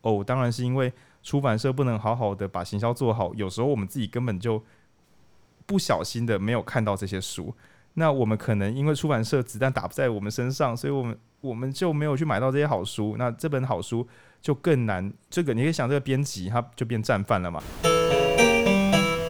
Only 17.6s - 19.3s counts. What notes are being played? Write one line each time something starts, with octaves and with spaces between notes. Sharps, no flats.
E3 A4 A5
C#3
A#3 G4 G5
G3
E3 E4 E5